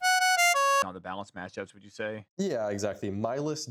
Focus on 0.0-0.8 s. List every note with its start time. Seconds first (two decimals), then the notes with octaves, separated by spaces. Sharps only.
0.03 F#5
0.20 F#5
0.37 F5
0.55 C#5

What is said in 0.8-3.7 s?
on the balance matchups. Would you say? Yeah, exactly. My list